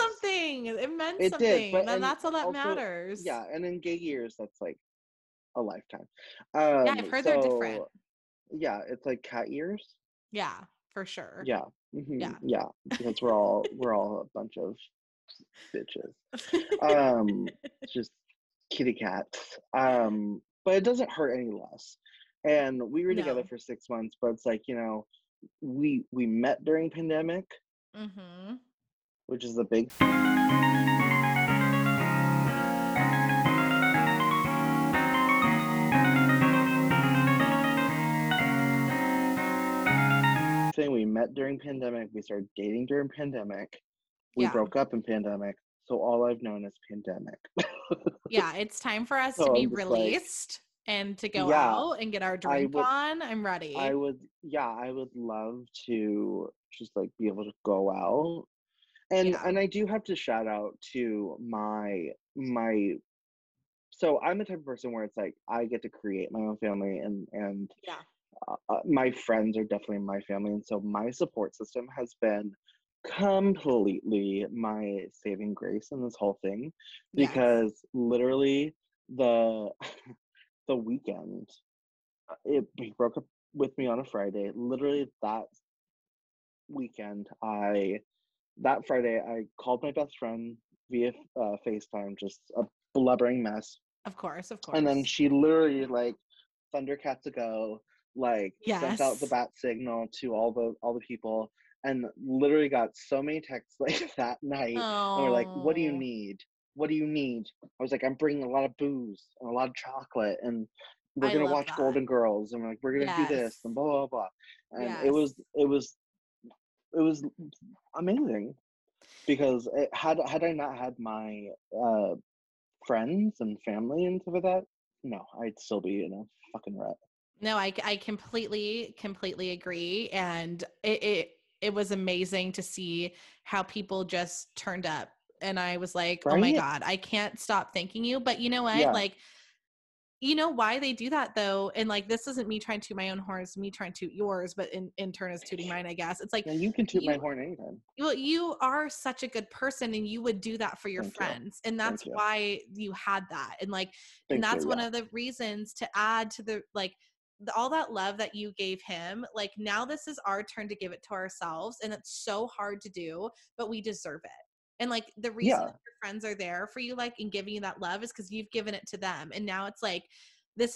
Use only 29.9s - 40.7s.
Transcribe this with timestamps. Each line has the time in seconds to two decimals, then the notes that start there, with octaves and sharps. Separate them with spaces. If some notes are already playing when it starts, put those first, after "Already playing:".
30.01 F3 G#3 C4 D#4 C6
30.12 F5
30.25 F#5
30.37 G#5
30.49 C#3 G#3 C4 D#4 C6
30.63 A#5
30.75 G#5
30.87 A#5
30.99 C#3 F#3 A#3 C#6
31.11 C6
31.24 G#5
31.36 F#5
31.48 C#3 G#3 C#4 A#4
31.61 C5
31.73 C#5
31.86 F5
31.98 C#3 F3 G#3 D#4
32.46 F3 A#3 C#4
32.96 C#3 G#3 C4 D#4 F#5
33.13 G#5
33.29 G#5
33.45 D#3 F#3 C4 D#4 C6
33.58 F5
33.71 F5
33.82 F#5
33.94 D#3 F#3 A#3 G#5
34.07 A#5
34.20 C6
34.31 C#6
34.44 D#3 F#3 A#3 C#4
34.93 F#3 C4 D#4
35.14 C6
35.29 C#6
35.42 D#3 F#3 A#3 D#6
35.60 D#6
35.92 C#3 F#3 C4 D#4 G#5
36.04 F#5
36.16 F5
36.29 D#5
36.41 D#3 F#3 C4 D#4 C#5
36.53 C5
36.66 C5
36.91 C#3 F3 C4 A#4
37.03 G#4
37.15 C5
37.27 C#5
37.39 D#3 A#3 C#4 D#5
37.52 C#5
37.64 D#5
37.77 C5
37.89 D#3 A#3 D#4
38.31 F#5
38.38 C#3 F#3 A#3 C#4 F5
38.88 F#3 C4 D#4
39.37 F#3 C4 D#4
39.86 C#3 G#3 D#4 F#5
39.98 F5
40.10 F5
40.24 A#5
40.36 D#3 A#3 D#4 G#5